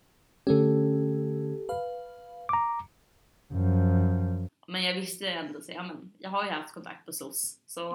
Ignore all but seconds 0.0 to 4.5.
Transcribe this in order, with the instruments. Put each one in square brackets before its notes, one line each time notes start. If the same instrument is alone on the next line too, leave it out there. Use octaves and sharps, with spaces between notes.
[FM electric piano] D3 A3 C#4 [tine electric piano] G4 A4
[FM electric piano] B4 F5
[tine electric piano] A#5 D6
[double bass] F#2 F3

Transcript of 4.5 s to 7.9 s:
Men jag visste ändå så, ja men jag har ju haft kontakt på SOS så